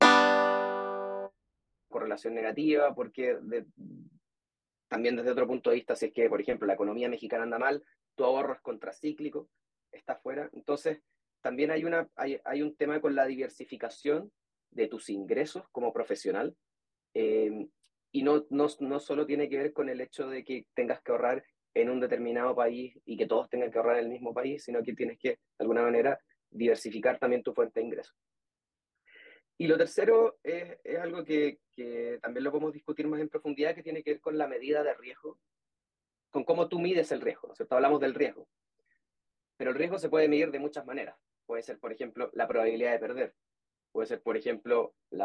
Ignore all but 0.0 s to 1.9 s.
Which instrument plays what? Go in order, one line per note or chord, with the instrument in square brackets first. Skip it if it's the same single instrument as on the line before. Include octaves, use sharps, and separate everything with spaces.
[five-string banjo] G3 B3 D4